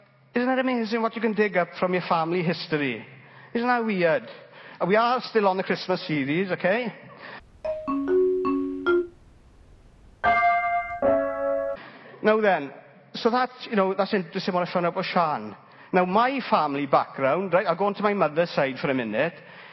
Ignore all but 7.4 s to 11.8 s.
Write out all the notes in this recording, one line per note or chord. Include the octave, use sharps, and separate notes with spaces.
D#5
C#4
F#4
C#4
F4
F5 D6 G6
C#4 E5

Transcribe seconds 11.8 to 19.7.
Now then, so that's, you know, that's interesting what I found out about Sian. Now, my family background, right, I'll go on to my mother's side for a minute.